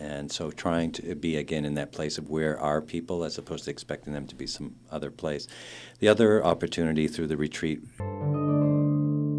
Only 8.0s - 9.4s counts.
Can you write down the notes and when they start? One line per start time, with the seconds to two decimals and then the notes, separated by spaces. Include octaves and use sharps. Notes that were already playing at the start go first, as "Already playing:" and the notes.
Already playing: G2 A4 C5
8.21 D3
8.34 D#5
8.48 A3 D5
8.61 C5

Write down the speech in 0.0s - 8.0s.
And so trying to be again in that place of where are people as opposed to expecting them to be some other place. The other opportunity through the retreat